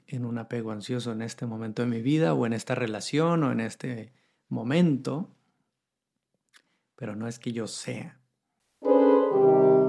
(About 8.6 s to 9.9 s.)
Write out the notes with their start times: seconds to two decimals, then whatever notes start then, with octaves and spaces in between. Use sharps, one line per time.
8.83 C#4 D4 G#4 A4 B4 C5
9.31 C3 D#3 G3 G4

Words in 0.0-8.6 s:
en un apego ansioso en este momento de mi vida o en esta relación o en este momento. Pero no es que yo sea.